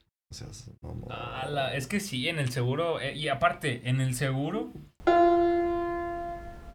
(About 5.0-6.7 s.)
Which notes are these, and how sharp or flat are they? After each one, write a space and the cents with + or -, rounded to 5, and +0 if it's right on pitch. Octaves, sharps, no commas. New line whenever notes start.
F4 -25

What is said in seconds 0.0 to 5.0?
O sea, mamón. ala, es que sí, en el seguro. eh, y aparte, en el seguro,